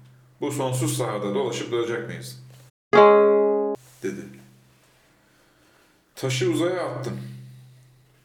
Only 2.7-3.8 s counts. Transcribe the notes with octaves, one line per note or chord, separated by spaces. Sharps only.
G#3 C#4 G#4